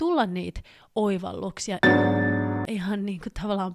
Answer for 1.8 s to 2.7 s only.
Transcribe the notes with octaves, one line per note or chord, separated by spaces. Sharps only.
G#2 F#3 B3 D4 A6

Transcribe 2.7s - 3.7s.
ihan niin kuin tavallaan